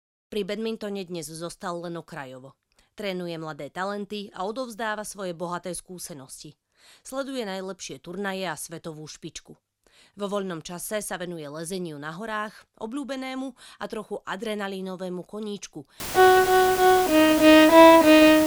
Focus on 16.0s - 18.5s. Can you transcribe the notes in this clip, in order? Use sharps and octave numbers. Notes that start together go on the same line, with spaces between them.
F#4
F#4
F#4
D#4
D#4
E4
D#4